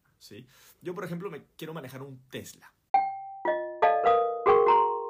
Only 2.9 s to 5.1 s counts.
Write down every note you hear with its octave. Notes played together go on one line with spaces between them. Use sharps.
G5
F4 D#5
A4 D5 D#5 F5 A5
A#4 B4 F5 D#6
F#4 G#4 A#4 G5 C#6
F#4 A#5 C6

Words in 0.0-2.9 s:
¿sí? Yo, por ejemplo, me quiero manejar un Tesla.